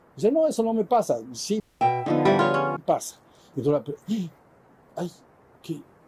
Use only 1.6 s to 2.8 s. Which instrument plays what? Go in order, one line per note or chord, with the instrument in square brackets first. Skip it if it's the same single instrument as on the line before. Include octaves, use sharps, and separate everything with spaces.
[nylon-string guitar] B2 G5 [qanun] E5
[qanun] D3 F3 B3 [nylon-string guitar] D#4
[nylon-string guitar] G#2 E4 [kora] G3
[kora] F4 [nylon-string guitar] G#4 C#5
[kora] C#4